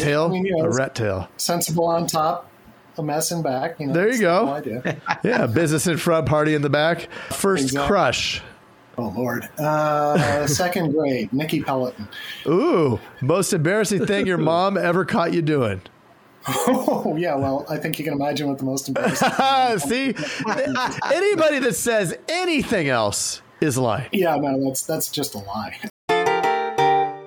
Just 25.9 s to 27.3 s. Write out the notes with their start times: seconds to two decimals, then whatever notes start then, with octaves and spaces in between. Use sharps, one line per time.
26.09 F3 F4 A4
26.26 G4 A#4
26.43 A3 G4 A#4
26.78 D3 G4 A#4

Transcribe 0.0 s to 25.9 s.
tail? I mean, you know, a rat tail. Sensible on top, a mess in back. You know, There you go. Yeah, business in front, party in the back. First Exactly. crush. Oh Lord. Uh, second grade, Nikki Peloton. Ooh, most embarrassing thing your mom ever caught you doing. Oh yeah. Well, I think you can imagine what the most embarrassing. See, anybody that says anything else is lying. yeah. No, that's that's just a lie.